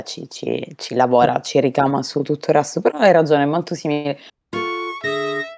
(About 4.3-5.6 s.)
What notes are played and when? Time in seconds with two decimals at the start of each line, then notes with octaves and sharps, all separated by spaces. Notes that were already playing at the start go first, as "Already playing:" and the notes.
4.53 F4 F#4 A4 C#6
5.04 D3 G#4 E5 A#6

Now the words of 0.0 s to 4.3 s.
ci, ci- ci lavora, ci ricama su tutto il resto, però hai ragione, è molto simile.